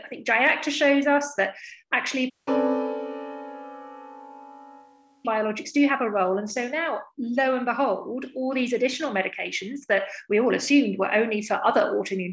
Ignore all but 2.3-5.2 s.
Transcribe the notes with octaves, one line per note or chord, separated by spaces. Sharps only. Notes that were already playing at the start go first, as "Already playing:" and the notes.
C4 C#4 A4 B4 D5 G#5